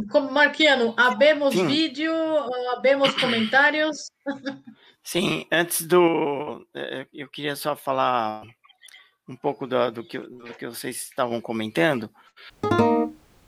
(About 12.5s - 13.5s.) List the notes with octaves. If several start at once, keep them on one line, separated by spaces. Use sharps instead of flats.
G#4
F4
A#3 D#4